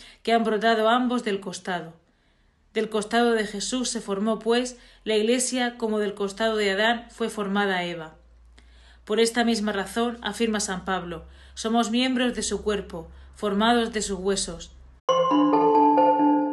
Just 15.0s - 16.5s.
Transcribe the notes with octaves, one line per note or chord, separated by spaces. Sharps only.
C5 C6
D4 B5
A4 A5
D4 A5
C5 A5
D4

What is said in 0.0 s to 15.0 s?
que han brotado ambos del costado. Del costado de Jesús se formó, pues, la Iglesia como del costado de Adán fue formada Eva. Por esta misma razón, afirma San Pablo, somos miembros de su cuerpo, formados de sus huesos,